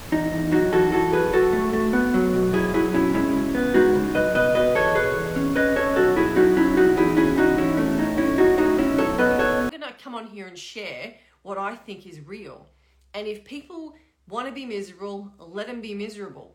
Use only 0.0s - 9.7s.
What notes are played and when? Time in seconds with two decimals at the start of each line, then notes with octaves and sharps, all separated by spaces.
0.12 E2 D#4
0.32 E2
0.52 F#3 D#4 F#4
0.72 E3 F#4 A4
0.92 E3 F#4 A4
1.12 F#2 G#4 B4
1.33 F#2 F#4 A4
1.53 A3
1.73 A3
1.93 B3
2.14 F#3
2.33 B2
2.53 F#3 E4 G#4
2.74 F#3 E4 G#4
2.94 B2 C#4 E4
3.13 G#3 C#4 E4
3.34 C#3
3.55 B3
3.74 G#3 D#4 F#4
3.95 C#3
4.15 F#2 B4 D#5
4.35 B2 B4 D#5
4.55 B2 B4 D#5
4.75 E2 A4 C#5
4.95 B2 G#4 B4
5.16 E2
5.36 C#4
5.56 C#4 B4 D#5
5.76 C#4 A4 C#5
5.96 B1 F#4 A4
6.16 B1 E4 G#4
6.36 F#3 D#4 F#4
6.57 F#3 C#4 E4
6.77 B2 D#4 F#4
6.97 E2 E4 G#4
7.17 C#4 E4 G#4
7.37 E2 D#4 F#4
7.57 E2 C#4 E4
7.77 A3 C#4
7.98 A2 D#4
8.18 B1 C#4 E4
8.38 A2 D#4 F#4
8.58 A2 D#4 F#4
8.78 B1 C#4 E4
8.98 B1 A4 C#5
9.18 B3 B4 D#5
9.39 B3 A4 C#5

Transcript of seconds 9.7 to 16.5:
going to come on here and share what I think is real. And if people want to be miserable, let them be miserable.